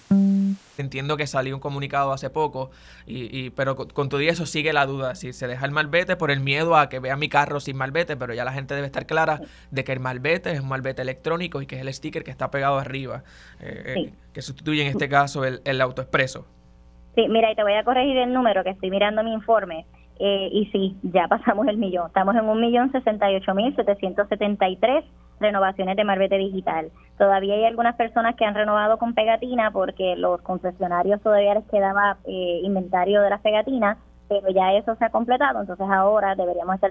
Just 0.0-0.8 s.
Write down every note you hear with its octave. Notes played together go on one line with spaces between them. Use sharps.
G3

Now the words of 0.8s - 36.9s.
Entiendo que salió un comunicado hace poco, y, pero con, todo eso sigue la duda. Si se deja el malvete por el miedo a que vea mi carro sin malvete, pero ya la gente debe estar clara de que el malvete es un malvete electrónico y que es el sticker que está pegado arriba, eh, eh, que sustituye en este caso el, el autoexpreso. Sí, mira, y te voy a corregir el número que estoy mirando mi informe. Eh, y sí, ya pasamos el millón. Estamos en un millón sesenta y ocho mil setecientos setenta y tres renovaciones de Marbete Digital. Todavía hay algunas personas que han renovado con pegatina porque los concesionarios todavía les quedaba eh, inventario de las pegatinas, pero ya eso se ha completado, entonces ahora deberíamos estar